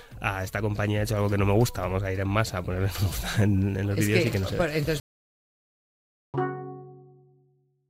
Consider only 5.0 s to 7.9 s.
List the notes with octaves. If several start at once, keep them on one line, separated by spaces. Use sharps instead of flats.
C#3 F#4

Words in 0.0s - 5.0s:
a esta compañía ha hecho algo que no me gusta vamos a ir en masa a ponerle no me gusta en, en los vídeos y que no sé por- entonces